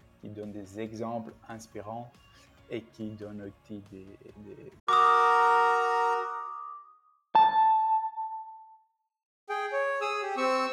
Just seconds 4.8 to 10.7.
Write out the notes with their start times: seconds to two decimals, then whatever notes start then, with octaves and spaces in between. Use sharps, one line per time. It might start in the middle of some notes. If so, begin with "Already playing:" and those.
4.88 F#4 A#4 A#5 D6 D#6
7.35 A5
9.49 G#4 G5
9.72 C#5
10.01 G#4 D#6 E6
10.23 G4
10.37 C4 C#6 E6